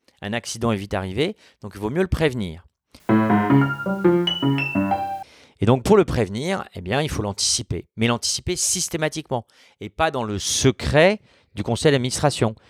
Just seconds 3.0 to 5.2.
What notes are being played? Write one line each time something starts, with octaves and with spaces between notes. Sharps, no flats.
A2
G#2
C#3
F6
G3
F3
F#7
C#3
E7
G2
G5